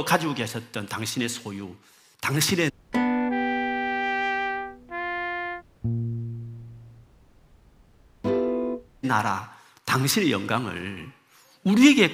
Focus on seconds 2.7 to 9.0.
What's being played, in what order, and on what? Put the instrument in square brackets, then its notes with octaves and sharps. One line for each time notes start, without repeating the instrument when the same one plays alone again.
[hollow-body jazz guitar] B3 [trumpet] D4
[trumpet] G4
F4
[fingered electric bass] A#2
[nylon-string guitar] B3 E4 F4 G4 A4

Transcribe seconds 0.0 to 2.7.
가지고 계셨던 당신의 소유, 당신의